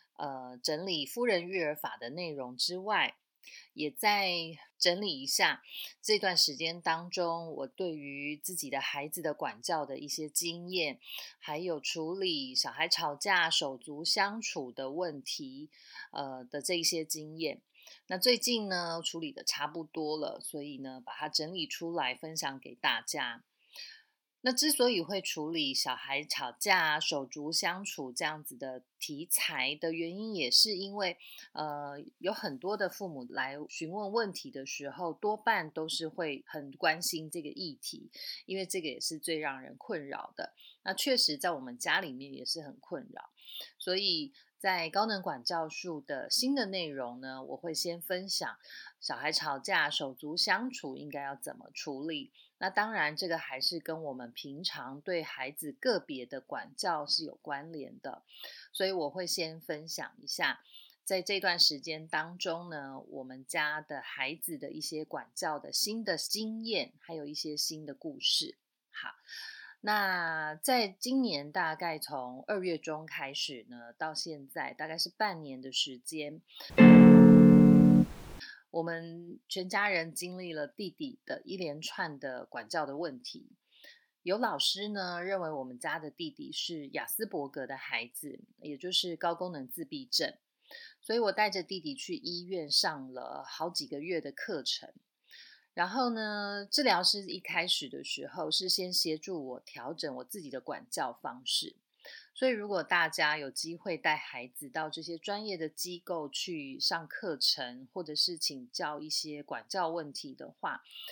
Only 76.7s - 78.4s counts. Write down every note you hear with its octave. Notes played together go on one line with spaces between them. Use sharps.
D3 F#3 A#3 A4 C5